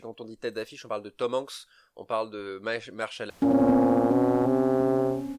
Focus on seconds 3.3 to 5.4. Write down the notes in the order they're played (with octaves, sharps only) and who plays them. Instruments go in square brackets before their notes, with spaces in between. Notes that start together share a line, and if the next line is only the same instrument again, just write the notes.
[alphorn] A#2 [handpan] C#4
[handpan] C4
B3
C4
[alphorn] B2 [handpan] C#4
[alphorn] C3
[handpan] C#4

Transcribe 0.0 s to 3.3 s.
quand on dit tête d'affiche, on parle de Tom Hanks, on parle de Marshall